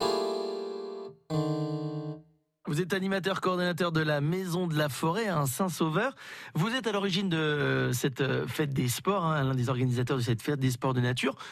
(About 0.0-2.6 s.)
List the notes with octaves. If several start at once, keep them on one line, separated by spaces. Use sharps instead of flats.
G3 A3 A#3 E4 F4 G#4
D3 D#3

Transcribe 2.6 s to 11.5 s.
Vous êtes animateur coordonnateur de la Maison de la Forêt à Saint-Sauveur. Vous êtes à l'origine de cette euh, fête des sports, hein, l'un des organisateurs de cette fête des sports de nature.